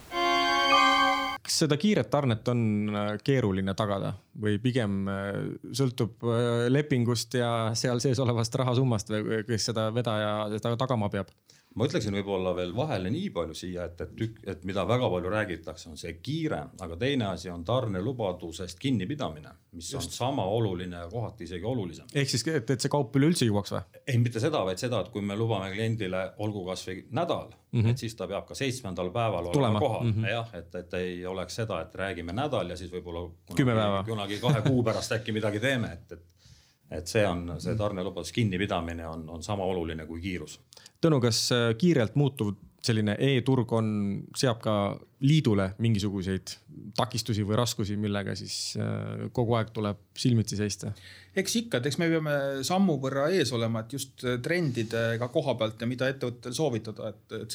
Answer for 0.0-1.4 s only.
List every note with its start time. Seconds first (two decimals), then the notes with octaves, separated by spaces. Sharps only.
0.13 C#4 F4 C#6 G6
0.70 G5 C6 D6 D#7